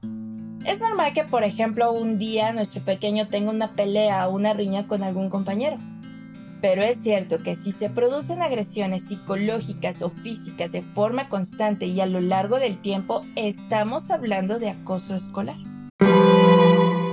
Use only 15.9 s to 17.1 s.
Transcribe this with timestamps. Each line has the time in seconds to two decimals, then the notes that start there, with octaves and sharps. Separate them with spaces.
16.01 F3 G3 B4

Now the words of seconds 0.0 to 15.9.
Es normal que, por ejemplo, un día nuestro pequeño tenga una pelea o una riña con algún compañero. Pero es cierto que si se producen agresiones psicológicas o físicas de forma constante y a lo largo del tiempo, estamos hablando de acoso escolar